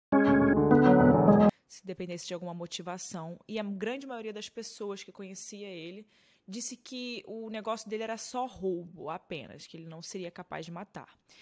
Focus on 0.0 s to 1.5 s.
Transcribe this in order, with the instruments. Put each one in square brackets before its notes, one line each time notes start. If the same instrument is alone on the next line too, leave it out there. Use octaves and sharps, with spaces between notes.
[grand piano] G#3 [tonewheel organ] C#4
[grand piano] D2
D2
D3
[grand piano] D3 [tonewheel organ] B3
[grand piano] F#3
E1
E2
[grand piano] F#3 [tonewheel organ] G#3